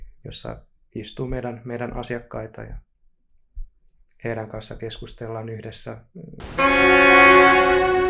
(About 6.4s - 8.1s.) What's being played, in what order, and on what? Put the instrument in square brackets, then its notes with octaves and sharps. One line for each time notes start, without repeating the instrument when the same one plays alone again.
[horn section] F3 C#4 [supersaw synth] F#4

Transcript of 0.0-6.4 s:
jossa istuu meidän, meidän asiakkaita ja heidän kanssa keskustellaan yhdessä